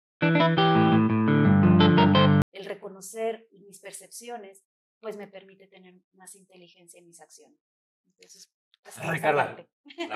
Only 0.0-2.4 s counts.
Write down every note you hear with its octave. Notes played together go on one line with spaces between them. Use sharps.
E3 D4
D4
E3 E4
E3 G4
A2
A2
A2
D3
G2
F3
D3 A4
G2 A#4
D3 C5